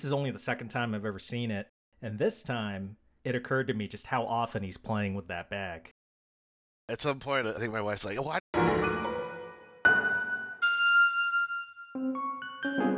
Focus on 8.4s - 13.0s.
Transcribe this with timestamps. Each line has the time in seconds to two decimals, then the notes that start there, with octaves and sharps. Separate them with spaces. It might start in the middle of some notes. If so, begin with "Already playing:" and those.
8.54 A#1 G#2 E3 F#4 A#4
8.67 D2 G#2 A3 A#6
8.82 D6 F#6 D#7
9.04 B4
9.85 F#6
10.62 F6
11.95 C4
12.15 C#6
12.42 F#6
12.63 C#4 G6
12.78 G3 B3 C4 D4 F4 G#4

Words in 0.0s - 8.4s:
is only the second time I've ever seen it, and this time it occurred to me just how often he's playing with that bag. At some point, I think my wife's like, why